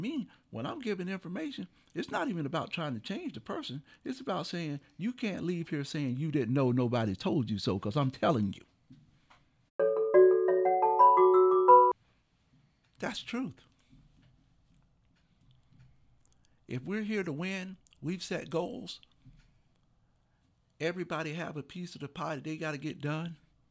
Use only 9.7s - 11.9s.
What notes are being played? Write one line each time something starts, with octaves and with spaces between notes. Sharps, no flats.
A4 C#5
A4
F#4 D5
A4
C#5 E5
C#5 F#5
A4 A5
C#5 B5
F#4 D6
F#4 E6
F#4 D6
B4 B5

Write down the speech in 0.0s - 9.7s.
me, when I'm giving information, it's not even about trying to change the person. It's about saying you can't leave here saying you didn't know nobody told you so because I'm telling you.